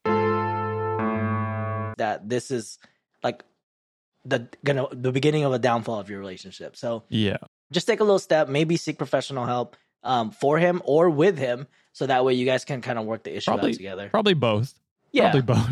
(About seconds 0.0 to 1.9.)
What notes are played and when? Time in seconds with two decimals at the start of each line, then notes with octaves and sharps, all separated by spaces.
0.05 G#2 G#3 F4 A4 C5
0.99 A2
1.15 G#2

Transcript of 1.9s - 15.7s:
that this is like the gonna the beginning of a downfall of your relationship. So Yeah. just take a little step, maybe seek professional help um for him or with him, so that way you guys can kind of work the issue Probably out together. Probably both. yeah, Probably both.